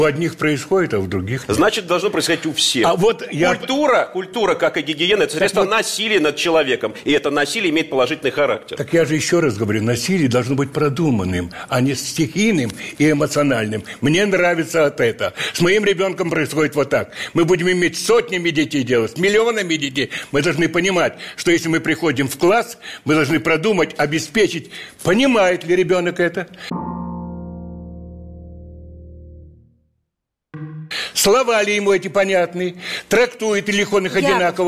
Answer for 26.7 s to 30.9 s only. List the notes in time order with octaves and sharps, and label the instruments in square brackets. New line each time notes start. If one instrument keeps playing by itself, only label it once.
[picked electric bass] D#1 F3 A#3
[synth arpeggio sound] D#3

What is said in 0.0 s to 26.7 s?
У одних происходит, а у других нет. Значит, должно происходить у всех. А вот я- Культура, культура, как и гигиена, это средство вот- насилия над человеком. И это насилие имеет положительный характер. Так я же еще раз говорю, насилие должно быть продуманным, а не стихийным и эмоциональным. Мне нравится от это. С моим ребенком происходит вот так. Мы будем иметь сотнями детей делать, с миллионами детей. Мы должны понимать, что если мы приходим в класс, мы должны продумать, обеспечить, понимает ли ребенок это,